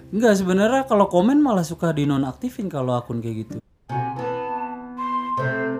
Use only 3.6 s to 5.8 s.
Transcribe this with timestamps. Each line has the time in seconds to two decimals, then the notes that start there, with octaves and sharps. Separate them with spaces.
3.89 C3 F#4 G#5
4.16 E3 B3 A5
4.98 C6
5.37 C3 A3 C5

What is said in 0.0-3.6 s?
enggak sebenarnya kalau komen malah suka dinonaktifin kalau akun kayak gitu.